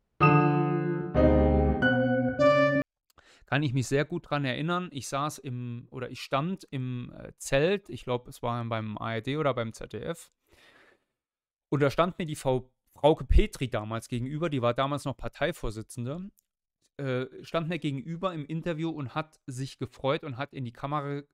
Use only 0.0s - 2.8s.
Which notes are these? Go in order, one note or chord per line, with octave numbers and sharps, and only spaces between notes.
D3 F3 D#6 E7
D2 B2 G#3 C4 D#4 G4
B2 C4 F#5 F#6
C#3 C#4 D5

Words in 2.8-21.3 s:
kann ich mich sehr gut daran erinnern. Ich saß im, oder ich stand im äh, Zelt, ich glaube, es war beim ARD oder beim ZDF. Und da stand mir die Frau Frauke Petri damals gegenüber, die war damals noch Parteivorsitzende, äh, stand mir gegenüber im Interview und hat sich gefreut und hat in die Kamera